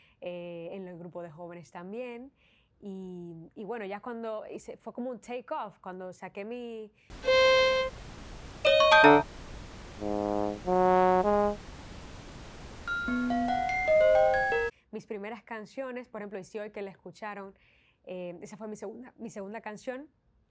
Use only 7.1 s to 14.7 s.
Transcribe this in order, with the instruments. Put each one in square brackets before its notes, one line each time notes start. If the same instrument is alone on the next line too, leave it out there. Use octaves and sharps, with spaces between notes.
[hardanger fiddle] C5
[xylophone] C#5 E7 [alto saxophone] D#5
[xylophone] C#6
A5 D#6 G6
[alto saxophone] D3 [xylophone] E5 A#5
[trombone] G#2
F#3
G#3
[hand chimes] F6
B3
F5
F#5
C7
D#5
C5
G5
G#6
A#4